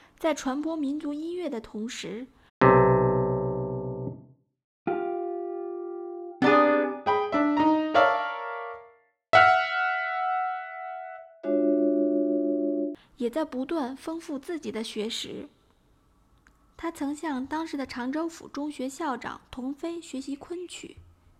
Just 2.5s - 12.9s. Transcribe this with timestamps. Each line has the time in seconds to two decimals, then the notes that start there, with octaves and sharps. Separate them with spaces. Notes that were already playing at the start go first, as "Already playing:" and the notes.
2.61 B1 C3
4.87 F4 G4
6.42 B3 C4 D4 G4 G#4 A#5
7.06 G#4 G5 B5
7.32 D4 E5
7.57 D#4 A#5
7.94 A#4 C#5 D5 E5 F5 A5
9.33 E5 F#5 F6
11.43 G#3 D4 F4 F#4 C#5 E5